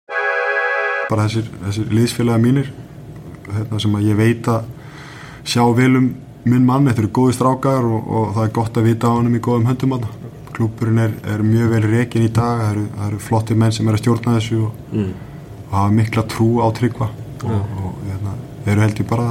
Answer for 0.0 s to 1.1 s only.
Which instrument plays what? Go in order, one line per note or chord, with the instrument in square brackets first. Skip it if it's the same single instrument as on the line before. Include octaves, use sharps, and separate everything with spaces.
[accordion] G#4 B4 C#5 E5 G5 G#5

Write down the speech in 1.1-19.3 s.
bara þessir, þessir liðsfélagi mínir hérna, sem að ég veit að sjá vel um minn mann, þetta eru góði strákar og, og það er gott að vita á hann í góðum höndum hann klúburinn er, er mjög vel reikin í dag. Það eru, eru flotti menn sem er að stjórna þessu og, mm. og hafa mikla trú á tryggva. Og, og hérna, eru held ég bara